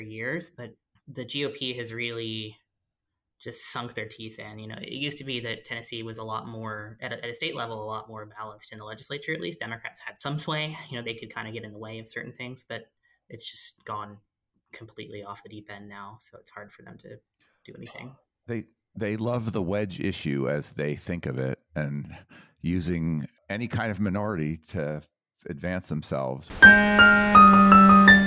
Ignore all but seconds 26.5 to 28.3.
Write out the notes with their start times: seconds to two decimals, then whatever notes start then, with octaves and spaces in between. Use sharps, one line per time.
26.62 G#3 G6
26.99 F6
27.35 G3 D#6
27.53 D#6
27.72 E6
27.89 D#6
28.08 A6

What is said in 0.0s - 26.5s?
years, but the GOP has really just sunk their teeth in. You know, it used to be that Tennessee was a lot more at a, at a, state level, a lot more balanced in the legislature. At least Democrats had some sway. You know, they could kind of get in the way of certain things, but it's just gone completely off the deep end now. So it's hard for them to do anything. They they love the wedge issue as they think of it, and using any kind of minority to advance themselves